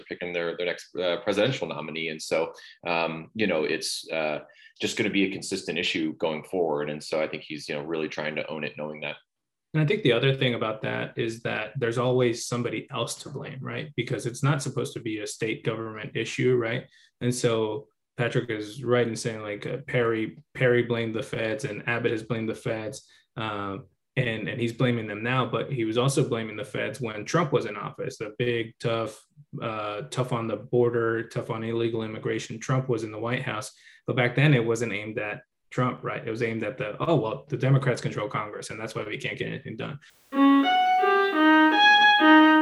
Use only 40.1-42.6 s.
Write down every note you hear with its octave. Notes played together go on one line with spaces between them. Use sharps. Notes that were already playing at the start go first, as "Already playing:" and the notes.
C#4
F#5
G4
D#4
G#5
D#4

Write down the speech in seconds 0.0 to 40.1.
picking their their next uh, presidential nominee. And so, um, you know, it's uh, just going to be a consistent issue going forward. And so, I think he's you know really trying to own it, knowing that. And I think the other thing about that is that there's always somebody else to blame, right? Because it's not supposed to be a state government issue, right? And so Patrick is right in saying like uh, Perry Perry blamed the feds and Abbott has blamed the feds, um, and and he's blaming them now. But he was also blaming the feds when Trump was in office. The big tough, uh, tough on the border, tough on illegal immigration. Trump was in the White House, but back then it wasn't aimed at Trump, right? It was aimed at the, oh, well, the Democrats control Congress and that's why we can't get anything done.